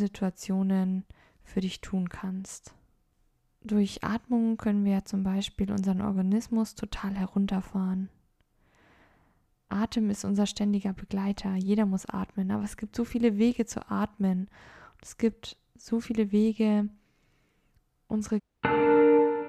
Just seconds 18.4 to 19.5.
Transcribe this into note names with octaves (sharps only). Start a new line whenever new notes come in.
D4 A#4 A5 E6 F#6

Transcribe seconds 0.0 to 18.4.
Situationen für dich tun kannst. Durch Atmung können wir zum Beispiel unseren Organismus total herunterfahren. Atem ist unser ständiger Begleiter. Jeder muss atmen, aber es gibt so viele Wege zu atmen. Es gibt so viele Wege, unsere